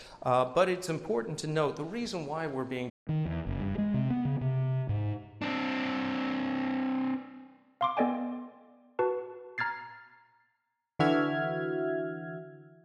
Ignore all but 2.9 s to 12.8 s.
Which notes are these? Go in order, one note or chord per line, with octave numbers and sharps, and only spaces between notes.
D#3
E2
F#1
G2
G#3
C3
B3
C#3
C3
G#2
C4 D4
F5 C6 D6
B3 A4 D5 D#5 G5 G#5
F#4 B4 A5
A#5 F6 G#6 A6 C7
D3 E3 F#4 E5 F6 G#6